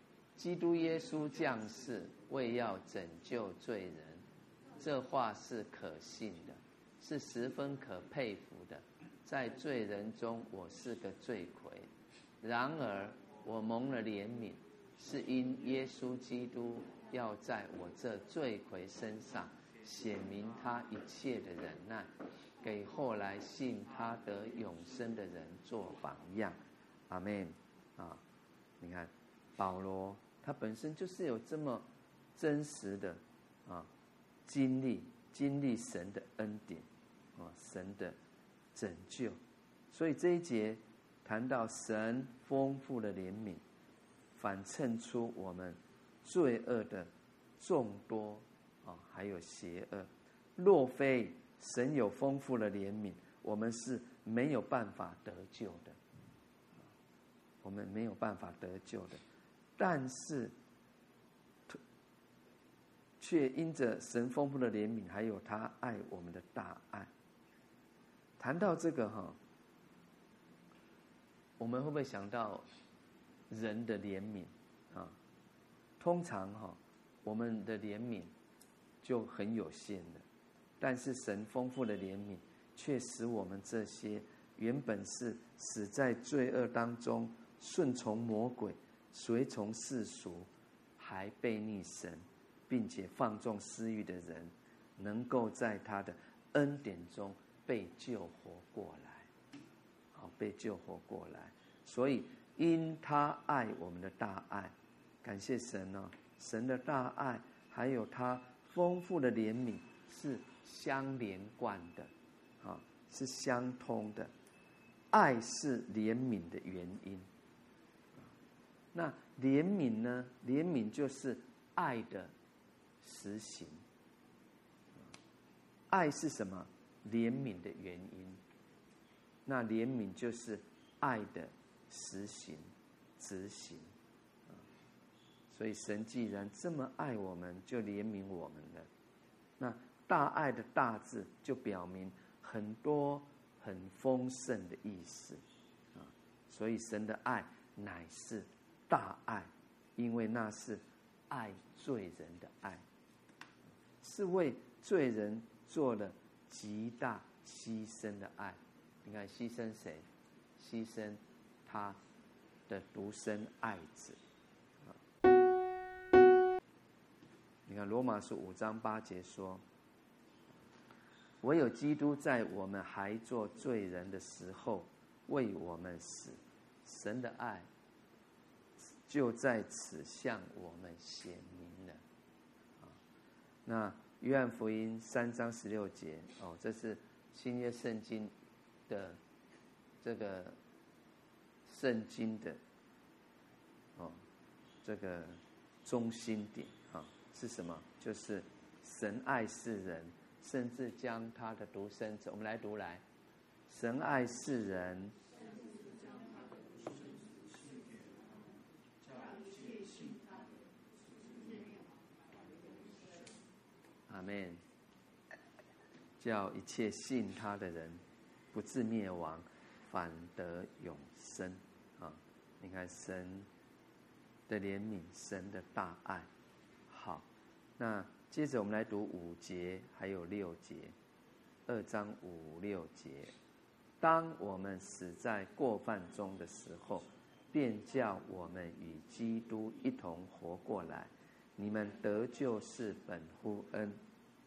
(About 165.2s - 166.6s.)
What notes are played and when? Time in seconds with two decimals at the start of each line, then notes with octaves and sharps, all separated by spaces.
165.24 F#4
166.13 F#4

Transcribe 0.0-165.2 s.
基督耶稣降世，为要拯救罪人，这话是可信的，是十分可佩服的。在罪人中，我是个罪魁；然而我蒙了怜悯，是因耶稣基督要在我这罪魁身上。显明他一切的忍耐，给后来信他得永生的人做榜样。阿门。啊，你看保罗他本身就是有这么真实的啊经历，经历神的恩典啊，神的拯救。所以这一节谈到神丰富的怜悯，反衬出我们罪恶的众多。啊，还有邪恶。若非神有丰富的怜悯，我们是没有办法得救的。我们没有办法得救的。但是，却因着神丰富的怜悯，还有他爱我们的大爱。谈到这个哈，我们会不会想到人的怜悯啊？通常哈，我们的怜悯。就很有限的，但是神丰富的怜悯，却使我们这些原本是死在罪恶当中、顺从魔鬼、随从世俗、还悖逆神，并且放纵私欲的人，能够在他的恩典中被救活过来，好，被救活过来。所以因他爱我们的大爱，感谢神呢、哦，神的大爱，还有他。丰富的怜悯是相连贯的，啊，是相通的。爱是怜悯的原因。那怜悯呢？怜悯就是爱的实行。爱是什么？怜悯的原因。那怜悯就是爱的实行、执行。所以神既然这么爱我们，就怜悯我们了。那大爱的大字就表明很多很丰盛的意思啊。所以神的爱乃是大爱，因为那是爱罪人的爱，是为罪人做了极大牺牲的爱。你看牺牲谁？牺牲他的独生爱子。